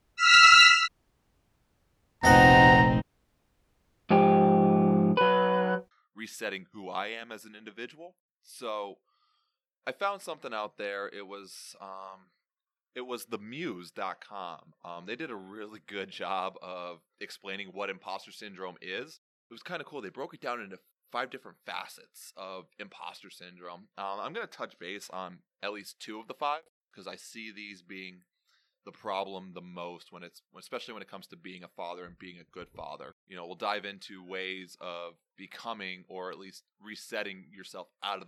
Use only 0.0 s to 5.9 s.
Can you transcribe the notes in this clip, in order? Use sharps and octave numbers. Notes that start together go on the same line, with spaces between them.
E6 F6 B6
F1 A#1 B2 C4 D#4 D#5 F#5 A#5
G#2 F3 G4
F#3 B4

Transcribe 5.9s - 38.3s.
resetting who I am as an individual. So I found something out there. It was um, it was themuse.com. Um, they did a really good job of explaining what imposter syndrome is. It was kind of cool. They broke it down into five different facets of imposter syndrome. Um, I'm going to touch base on at least two of the five because I see these being the problem the most when it's especially when it comes to being a father and being a good father. You know, we'll dive into ways of becoming or at least resetting yourself out of